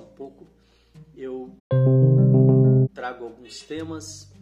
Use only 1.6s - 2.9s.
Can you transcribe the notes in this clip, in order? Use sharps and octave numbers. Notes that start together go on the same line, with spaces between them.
C3 C5
C3
D#3
G3
C3
C3
G#3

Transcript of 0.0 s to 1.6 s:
pouco. Eu